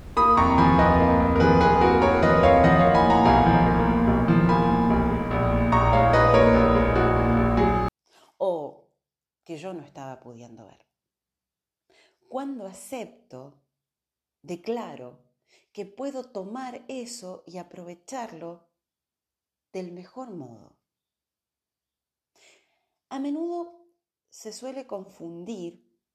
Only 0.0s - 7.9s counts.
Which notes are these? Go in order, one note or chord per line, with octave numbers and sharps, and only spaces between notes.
A#3 B5 D#6
F2 A#5 C#6
F3 G#5 B5
F2 B4 D#5
A#3
F2
A#4
F3 G#4 B4
F2 G#4 B4
A#3 F#4 A#4
F2 A#4 C#5
F3 B4 D#5
F2 C#5 F5
F3 D#5 F#5
F#5
A#3 C#5 F5
G#5 B5
A#2 F#5 A#5
B1 F5 G#5
F3
A#3
A#2
B1
F3
A#3 G#5 B5
A#2
B1
G#3
A#1
A#2
A#1 A#5 C#6
G#3 C#5 F5
A#1 B4 D#5
A#2 A#4 C#5
A#1
G#3
A#1 F#4
A#2
A#1
F#3 G#4